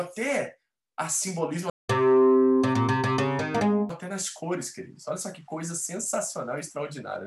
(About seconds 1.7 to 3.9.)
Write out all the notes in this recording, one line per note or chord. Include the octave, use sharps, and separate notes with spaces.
C3
C3
A#2
C3
C3
C#3
D#3
A#3
G#3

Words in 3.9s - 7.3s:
até nas cores, queridos. Olha só que coisa sensacional e extraordinária,